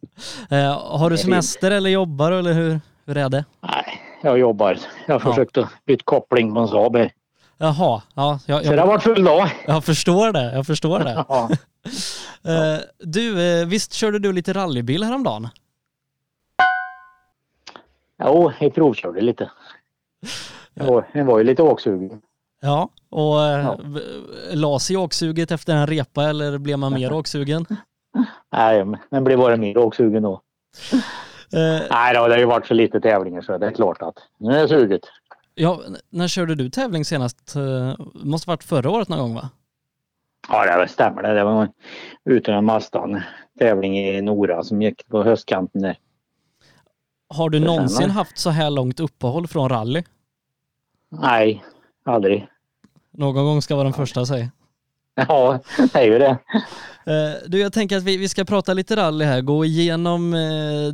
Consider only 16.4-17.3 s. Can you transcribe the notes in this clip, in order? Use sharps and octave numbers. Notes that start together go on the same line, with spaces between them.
F#5 C6 F#6 G6